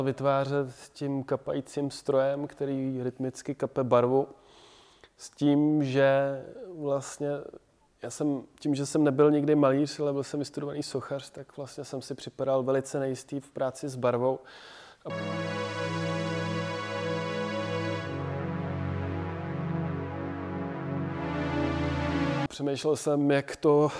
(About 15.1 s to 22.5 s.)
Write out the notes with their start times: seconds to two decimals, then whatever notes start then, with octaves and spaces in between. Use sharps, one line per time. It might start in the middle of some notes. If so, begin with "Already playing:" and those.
Already playing: G#2 E3 C#5
15.24 B4
17.96 F#2 C#3 E3
21.06 E2 C#3 E3 D4
21.46 D4
21.85 C#4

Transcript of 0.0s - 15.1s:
vytvářet s tím kapajícím strojem, který rytmicky kape barvu. S tím, že vlastně já jsem, tím, že jsem nebyl nikdy malíř, ale byl jsem vystudovaný sochař, tak vlastně jsem si připadal velice nejistý v práci s barvou a